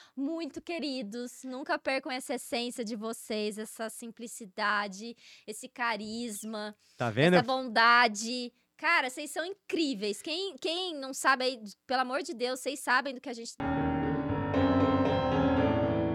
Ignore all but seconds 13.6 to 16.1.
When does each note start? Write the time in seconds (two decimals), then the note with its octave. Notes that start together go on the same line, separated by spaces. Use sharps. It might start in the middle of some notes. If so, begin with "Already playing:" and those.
Already playing: E1 D#2 C#4
13.77 D#3
14.03 D3
14.29 G1
14.54 F#2 C4
14.79 D3 C4
15.05 E1 C4
15.31 E1 C#4
15.56 A2 D4
15.83 E3